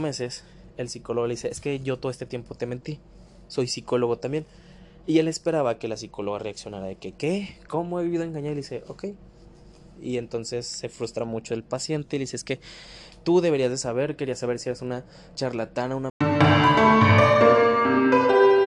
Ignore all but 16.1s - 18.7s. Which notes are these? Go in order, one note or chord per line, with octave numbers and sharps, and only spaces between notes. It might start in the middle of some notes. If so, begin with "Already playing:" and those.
D3
D2
B5
A3
A#1
D5
A#3
C3
B4
G4